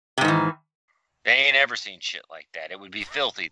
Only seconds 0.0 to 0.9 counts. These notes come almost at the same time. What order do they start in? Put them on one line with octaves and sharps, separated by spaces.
C3 G#2 D#3 E3